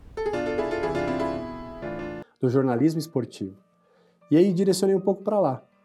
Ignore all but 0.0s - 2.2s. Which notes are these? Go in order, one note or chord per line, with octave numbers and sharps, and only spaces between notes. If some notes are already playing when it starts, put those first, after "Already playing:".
A4
G#4
B2 D4 F4
F4 A4
E4 G#4
F4 A4
C3 E3 E4 G#4
D4 F4
C4 E4
E4 G#4
B2
A2 E3 D4 F4
D4 F4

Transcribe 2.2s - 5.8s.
do jornalismo esportivo. E aí direcionei um pouco para lá.